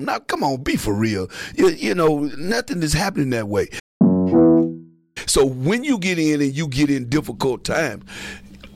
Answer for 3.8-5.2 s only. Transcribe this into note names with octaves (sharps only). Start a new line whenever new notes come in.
F#2
E3 B3 E4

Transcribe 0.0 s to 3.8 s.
Now, come on, be for real. You, you know, nothing is happening that way.